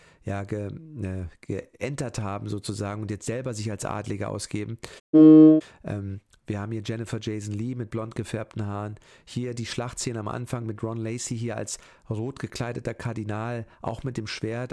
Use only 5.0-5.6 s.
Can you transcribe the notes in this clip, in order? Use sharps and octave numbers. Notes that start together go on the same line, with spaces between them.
D#3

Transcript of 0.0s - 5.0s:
ja, ge, äh, geentert haben sozusagen und jetzt selber sich als Adlige ausgeben.